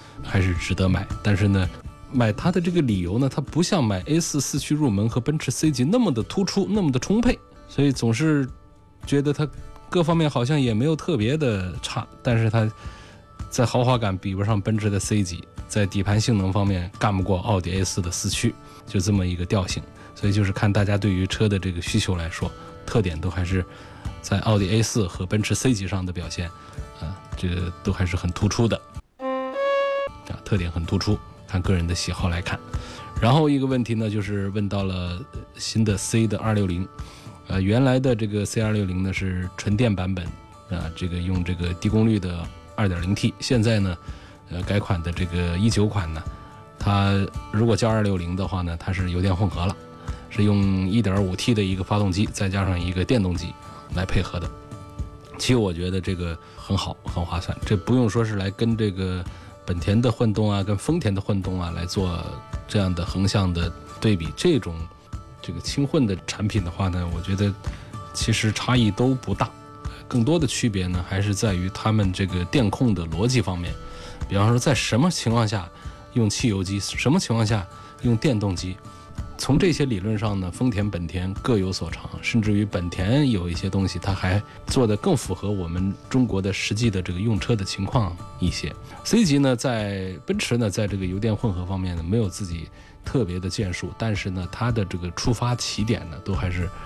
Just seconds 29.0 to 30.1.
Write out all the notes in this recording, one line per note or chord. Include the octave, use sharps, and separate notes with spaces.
C4
C#5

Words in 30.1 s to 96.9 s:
啊，特点很突出。看个人的喜好来看。然后一个问题呢，就是问到了 新的 C 的260，呃，原来的这个 C260 呢是纯电版本。啊，这个用这个低功率的 2.0T，现在呢，呃，改款的这个一九款呢，它 如果叫260的话呢，它是油电混合了，是用 1.5T 的一个发动机，再加上一个电动机 来配合的。其实我觉得这个很好，很划算。这不用说是来跟这个本田的混动啊，跟丰田的混动啊来做这样的横向的对比，这种这个轻混的产品的话呢，我觉得其实差异都不大。更多的区别呢，还是在于他们这个电控的逻辑方面。比方说，在什么情况下用汽油机，什么情况下用电动机，从这些理论上呢，丰田、本田各有所长。甚至于本田有一些东西，它还做得更符合我们中国的实际的这个用车的情况一些。C 级呢，在奔驰呢，在这个油电混合方面呢，没有自己 特别的建树，但是呢，它的这个出发起点呢，都还是